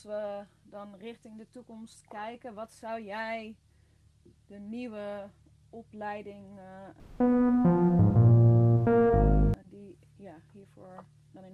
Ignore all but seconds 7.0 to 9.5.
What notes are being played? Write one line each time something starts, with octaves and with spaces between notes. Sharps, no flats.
B3
F3
G#2
A#2
A#3
G#1